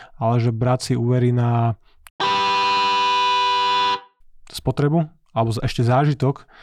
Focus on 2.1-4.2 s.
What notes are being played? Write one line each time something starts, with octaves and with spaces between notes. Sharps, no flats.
G4 B4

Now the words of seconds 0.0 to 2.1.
ale že brať si úvery na